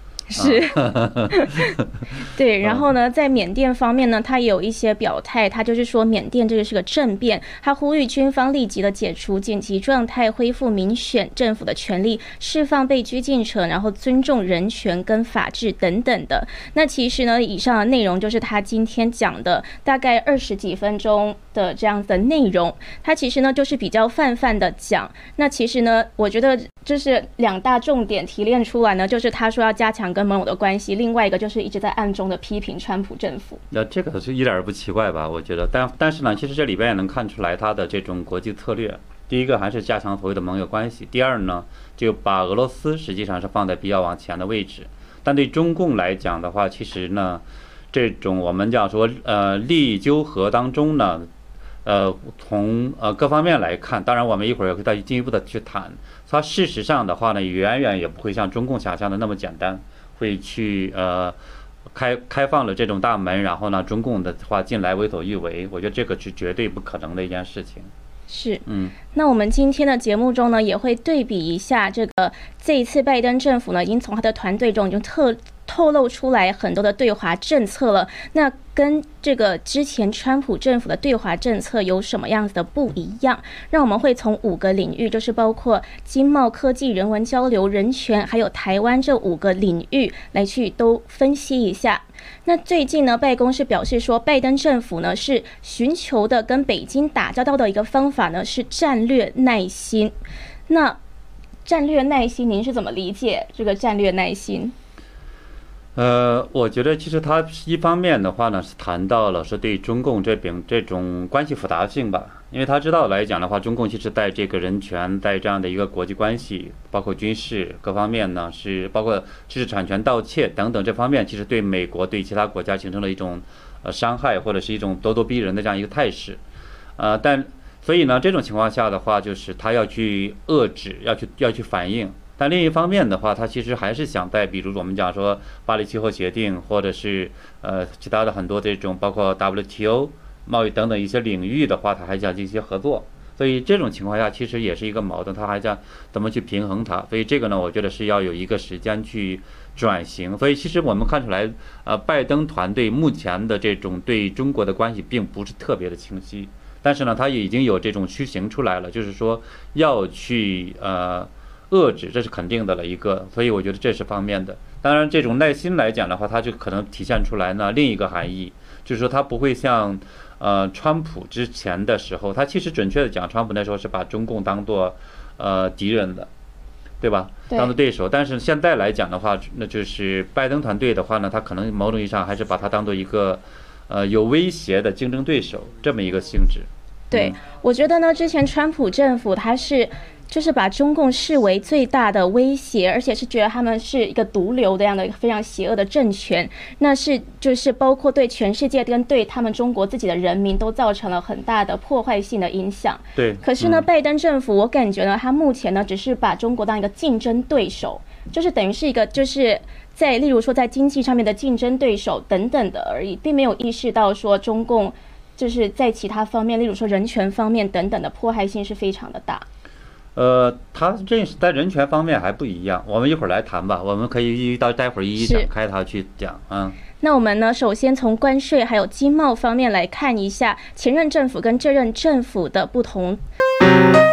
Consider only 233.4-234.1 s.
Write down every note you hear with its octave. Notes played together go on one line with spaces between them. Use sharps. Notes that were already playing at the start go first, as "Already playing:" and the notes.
Already playing: C5
C3 F#3
D#5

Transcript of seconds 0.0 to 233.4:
是，对，然后呢，在缅甸方面呢，他也有一些表态，他就是说缅甸这个是个政变，他呼吁军方立即的解除紧急状态，恢复民选政府的权利，释放被拘禁者，然后尊重人权跟法治等等的。那其实呢，以上的内容就是他今天讲的大概二十几分钟的这样的内容，他其实呢就是比较泛泛的讲。那其实呢，我觉得就是两大重点提炼出来呢，就是他说要加强跟盟友的关系，另外一个就是一直在暗中的批评川普政府。那这个是一点儿不奇怪吧？我觉得，但但是呢，其实这里边也能看出来他的这种国际策略。第一个还是加强所谓的盟友关系，第二呢，就把俄罗斯实际上是放在比较往前的位置。但对中共来讲的话，其实呢，这种我们讲说呃利益纠合当中呢，呃从呃各方面来看，当然我们一会儿也会再进一步的去谈。它事实上的话呢，远远也不会像中共想象的那么简单。会去呃开开放了这种大门，然后呢，中共的话进来为所欲为，我觉得这个是绝对不可能的一件事情。是，嗯，那我们今天的节目中呢，也会对比一下这个这一次拜登政府呢，已经从他的团队中已经特。透露出来很多的对华政策了。那跟这个之前川普政府的对华政策有什么样子的不一样？让我们会从五个领域，就是包括经贸、科技、人文交流、人权，还有台湾这五个领域来去都分析一下。那最近呢，拜公是表示说，拜登政府呢是寻求的跟北京打交道的一个方法呢是战略耐心。那战略耐心，您是怎么理解这个战略耐心？呃，我觉得其实他一方面的话呢，是谈到了是对中共这边这种关系复杂性吧，因为他知道来讲的话，中共其实在这个人权，在这样的一个国际关系，包括军事各方面呢，是包括知识产权盗窃等等这方面，其实对美国对其他国家形成了一种呃伤害或者是一种咄咄逼人的这样一个态势，呃，但所以呢，这种情况下的话，就是他要去遏制，要去要去反应。但另一方面的话，他其实还是想在，比如我们讲说巴黎气候协定，或者是 呃其他的很多这种，包括 WTO 贸易等等一些领域的话，他还想进行合作。所以这种情况下，其实也是一个矛盾，他还想怎么去平衡它。所以这个呢，我觉得是要有一个时间去转型。所以其实我们看出来，呃，拜登团队目前的这种对中国的关系并不是特别的清晰，但是呢，他已经有这种趋形出来了，就是说要去呃。遏制，这是肯定的了一个，所以我觉得这是方面的。当然，这种耐心来讲的话，它就可能体现出来呢另一个含义，就是说它不会像，呃，川普之前的时候，他其实准确的讲，川普那时候是把中共当做，呃，敌人的，对吧？当做对手。但是现在来讲的话，那就是拜登团队的话呢，他可能某种意义上还是把它当做一个，呃，有威胁的竞争对手这么一个性质。对，我觉得呢，之前川普政府他是。就是把中共视为最大的威胁，而且是觉得他们是一个毒瘤的样的一个非常邪恶的政权。那是就是包括对全世界跟对他们中国自己的人民都造成了很大的破坏性的影响。对。可是呢，拜登政府我感觉呢，他目前呢只是把中国当一个竞争对手，就是等于是一个就是在例如说在经济上面的竞争对手等等的而已，并没有意识到说中共就是在其他方面，例如说人权方面等等的迫害性是非常的大。呃，他这是在人权方面还不一样，我们一会儿来谈吧，我们可以一到待会儿一一展开它去讲啊。那我们呢，首先从关税还有经贸方面来看一下前任政府跟这任政府的不同。